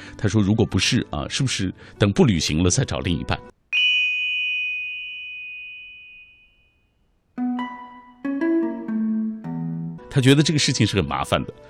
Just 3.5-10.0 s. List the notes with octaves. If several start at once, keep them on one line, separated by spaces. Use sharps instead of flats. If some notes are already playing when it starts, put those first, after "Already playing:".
D#7 F7 F#7
B3
B5
C#4
E4
A#3
A3
E2